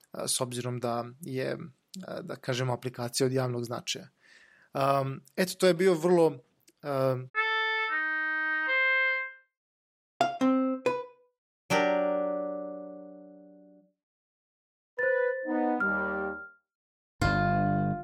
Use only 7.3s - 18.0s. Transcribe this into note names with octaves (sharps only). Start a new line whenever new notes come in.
A4
D#4
C5
F5
C4
B4
F#3 D4 G4 A#4
B4 C5 A6
B3 D#4
D#2 G3 F6
G1 G2 F4